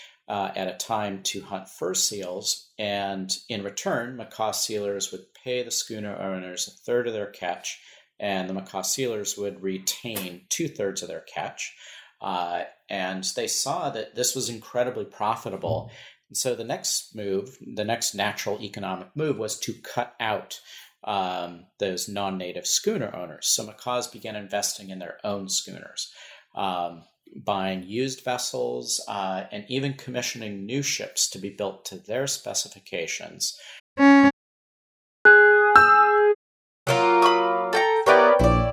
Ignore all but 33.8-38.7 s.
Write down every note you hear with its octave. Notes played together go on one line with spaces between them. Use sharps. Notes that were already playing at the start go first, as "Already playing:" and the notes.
C#4
G#4 F#6
E6 G6
F#3 A#3 F4
B5 C#6 D#6
A4 G5 A#5
B3 E4 G4 A#4 B4 C#5 D5 G5
A#1 E4 D5